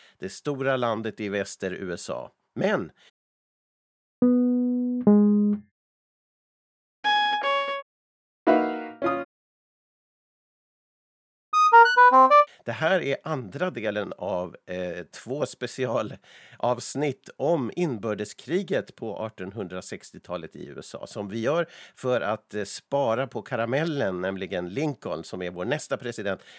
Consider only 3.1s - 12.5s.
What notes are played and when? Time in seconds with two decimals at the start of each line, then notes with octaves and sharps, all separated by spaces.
4.22 B3
5.07 G#3
7.05 G#5
7.44 C#5
8.47 A#3 D#4 F#4 B4 E5 F5
9.02 C#4 F4 D#6
11.54 D#6
11.73 A#4
11.85 F#6
11.97 B4
12.12 C4
12.30 D5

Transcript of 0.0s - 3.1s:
det stora landet i väster USA. Men